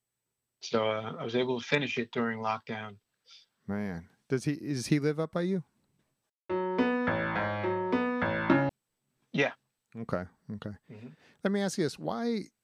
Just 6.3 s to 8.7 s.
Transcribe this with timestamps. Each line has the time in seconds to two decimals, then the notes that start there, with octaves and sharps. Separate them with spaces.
6.49 F#3
6.78 B3
7.07 A1
7.35 G#2
7.63 F#3
7.92 B3
8.22 A1
8.50 C#3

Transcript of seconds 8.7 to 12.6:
Yeah. Okay. Okay. Mhm. Let me ask you this: Why